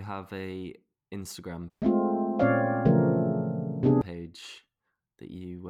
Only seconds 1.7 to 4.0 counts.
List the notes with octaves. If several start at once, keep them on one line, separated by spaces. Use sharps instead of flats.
G#3 A3 C4 F4
A#2 C4 C#4 C#5 D5 F5
C#3 E3 F3 A3 A#4
C3 B3 D4 G#4